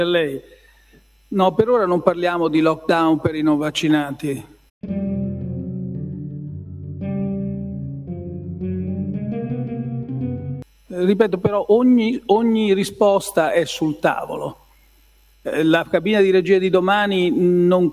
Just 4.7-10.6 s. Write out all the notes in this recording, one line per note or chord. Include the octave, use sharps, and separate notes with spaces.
G#3
F2 G3
C3
F2
C3 F#3
C3
F2
D3
D3
D3
F#2
F#2
D3
C#3 G3
E2
C#3
E2
C#3
E2
F#2 F3
D3
F#2
F#2 F#3
D3
G3
D3
C3 G#3
C3 A#3
C3 B3
C3 A#3
C3
C3
C4
F#2 B3
C#3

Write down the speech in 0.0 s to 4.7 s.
a lei. No, per ora non parliamo di lockdown per i non vaccinati.